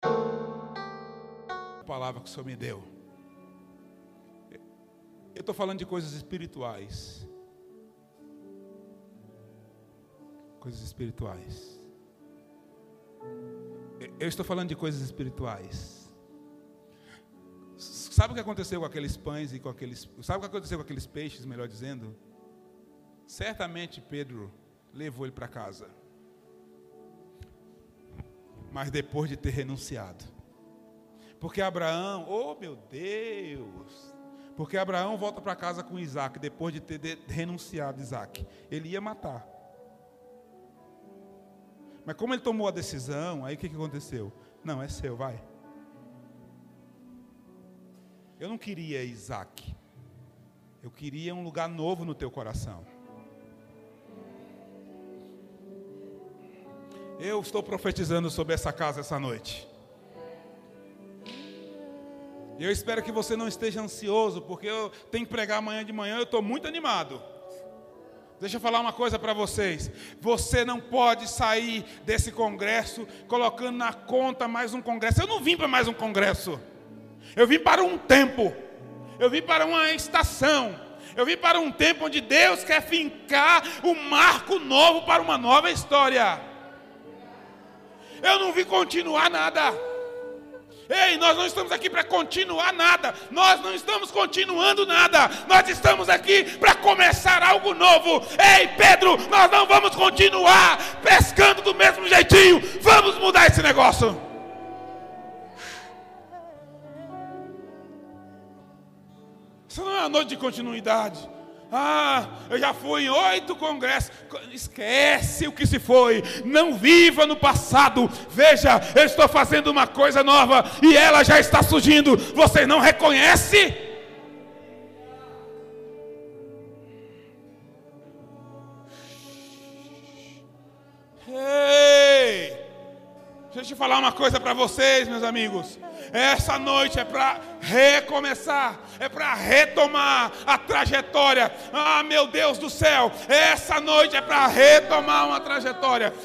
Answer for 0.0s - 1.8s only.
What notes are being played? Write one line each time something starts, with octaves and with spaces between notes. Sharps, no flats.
D#2 D#3 F#3 A3 C4 F#4
G4
F#4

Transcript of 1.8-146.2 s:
palavra que o Senhor me deu. Eu estou falando de coisas espirituais. Coisas espirituais. Eu estou falando de coisas espirituais. Sabe o que aconteceu com aqueles pães e com aqueles. Sabe o que aconteceu com aqueles peixes, melhor dizendo? Certamente Pedro levou ele para casa. Mas depois de ter renunciado. Porque Abraão, oh meu Deus, Porque Abraão volta para casa com Isaac, depois de ter de renunciado Isaac. Ele ia matar. Mas como ele tomou a decisão, aí o que, que aconteceu? Não, é seu, vai. Eu não queria Isaac. Eu queria um lugar novo no teu coração. Eu estou profetizando sobre essa casa essa noite. E eu espero que você não esteja ansioso, porque eu tenho que pregar amanhã de manhã, eu estou muito animado. Deixa eu falar uma coisa para vocês. Você não pode sair desse congresso colocando na conta mais um congresso. Eu não vim para mais um congresso. Eu vim para um tempo. Eu vim para uma estação. Eu vim para um tempo onde Deus quer fincar um marco novo para uma nova história. Eu não vim continuar nada. Ei, nós não estamos aqui para continuar nada. Nós não estamos continuando nada. Nós estamos aqui para começar algo novo. Ei, Pedro, nós não vamos continuar pescando do mesmo jeitinho. Vamos mudar esse negócio. Isso não é uma noite de continuidade. Ah, eu já fui em oito congressos. Esquece o que se foi. Não viva no passado. Veja, eu estou fazendo uma coisa nova e ela já está surgindo. Você não reconhece? Ei! Deixa eu falar uma coisa para vocês, meus amigos. Essa noite é para recomeçar, é para retomar a trajetória. Ah, meu Deus do céu, essa noite é para retomar uma trajetória.